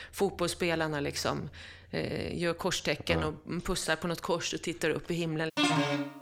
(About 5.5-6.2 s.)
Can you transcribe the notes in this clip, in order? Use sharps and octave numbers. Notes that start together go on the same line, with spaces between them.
D4
F4
D#3
C#3